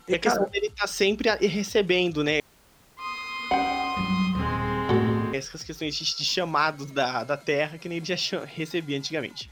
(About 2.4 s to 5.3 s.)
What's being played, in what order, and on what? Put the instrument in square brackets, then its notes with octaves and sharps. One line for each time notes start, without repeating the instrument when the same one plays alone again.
[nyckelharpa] C6 D#6
[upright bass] C#4 [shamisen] F#5 G5
[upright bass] G2 F#3
[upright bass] D#1 [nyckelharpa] G#3 C4
[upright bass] A2 B3 [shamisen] F#4 A4